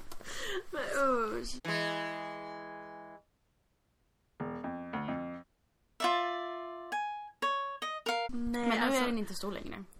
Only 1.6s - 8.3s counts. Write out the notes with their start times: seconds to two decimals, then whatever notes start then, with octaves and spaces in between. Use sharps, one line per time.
1.65 E3 G#3
4.40 E1
4.64 F2
4.93 D2
5.08 F2
6.00 F4 D5 E5
6.92 G#5
7.42 C#5
7.82 D#5
8.06 A#4 F5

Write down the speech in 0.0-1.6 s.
Men usch.